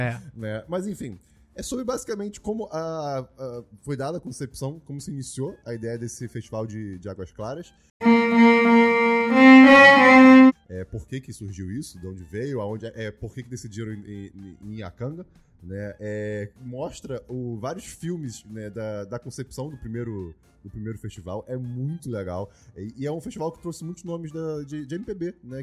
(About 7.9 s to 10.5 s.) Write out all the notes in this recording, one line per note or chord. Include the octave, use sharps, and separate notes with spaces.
A#3
A#3
A#3
C4
C#4
C4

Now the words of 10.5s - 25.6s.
é, por que que surgiu isso, de onde veio, aonde, é, por que que decidiram em, em, em Iacanga, né? É, mostra o, vários filmes né, da, da concepção do primeiro, do primeiro festival, é muito legal. E, e é um festival que trouxe muitos nomes da, de, de MPB, né?